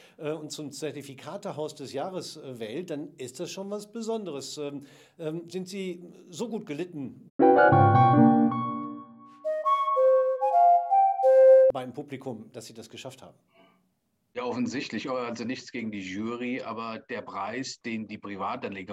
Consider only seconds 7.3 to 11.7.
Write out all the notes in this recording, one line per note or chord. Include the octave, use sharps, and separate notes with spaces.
C#4 E4 F#4 B4 G5
C5 D5 F#5 G#5 F6 F#6
G#2 C#3 F4 G5 C#6
B2 G5 C#6
A#3 D4
C#6
D#5
C#6
C5
G#5
F5
G5
C5